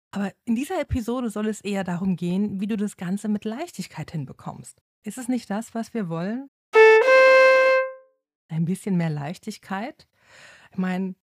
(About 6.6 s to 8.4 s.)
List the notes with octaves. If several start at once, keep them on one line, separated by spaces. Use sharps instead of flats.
A4
C5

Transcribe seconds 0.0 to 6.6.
Aber in dieser Episode soll es eher darum gehen, wie du das Ganze mit Leichtigkeit hinbekommst. Ist es nicht das, was wir wollen?